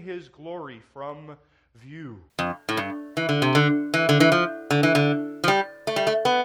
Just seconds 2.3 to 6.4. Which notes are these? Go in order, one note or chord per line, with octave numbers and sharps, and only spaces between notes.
F2
A2
G2
E3
D3
C3
D3
E3
D3
E3
F3
D3
E3
D3
F3
G3
A3
G3
A3
B3